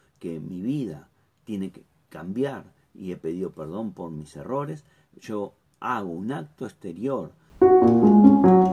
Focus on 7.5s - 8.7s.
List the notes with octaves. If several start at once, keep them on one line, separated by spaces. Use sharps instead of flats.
F#4
A#2
G#3
C#4
F#3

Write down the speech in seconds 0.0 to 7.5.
que mi vida tiene que cambiar y he pedido perdón por mis errores, yo hago un acto exterior